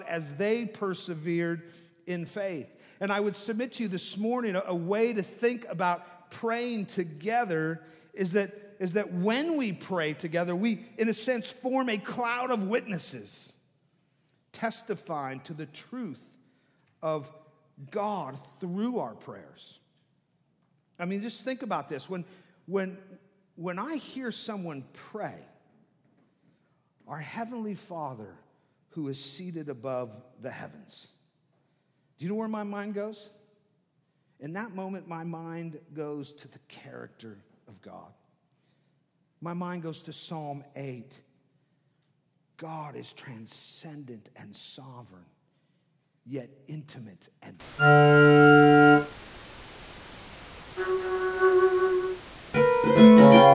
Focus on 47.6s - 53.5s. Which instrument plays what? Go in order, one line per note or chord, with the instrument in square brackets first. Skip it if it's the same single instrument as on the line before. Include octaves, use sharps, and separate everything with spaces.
[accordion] D3 F6
[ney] F#4
[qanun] A#4 B4
B4 C5
A3 B4 C#6
C#3 C#4 A#5 B5
F4 G5 B5